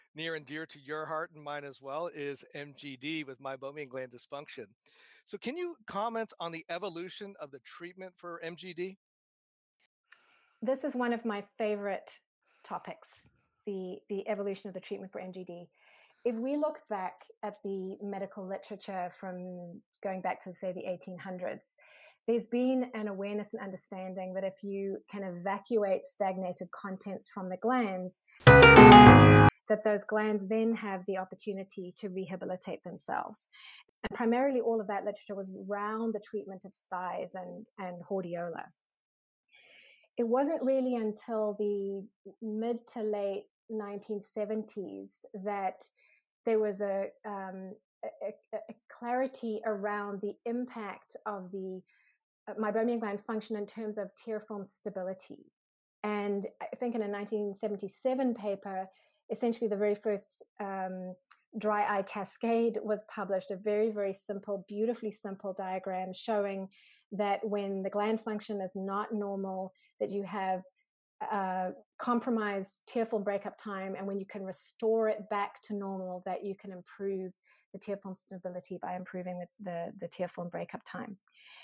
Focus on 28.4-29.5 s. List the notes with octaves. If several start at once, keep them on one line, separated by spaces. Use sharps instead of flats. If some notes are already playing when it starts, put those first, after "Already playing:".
C#2 B4
A#4
B2 G#3 A4
G#4
G#1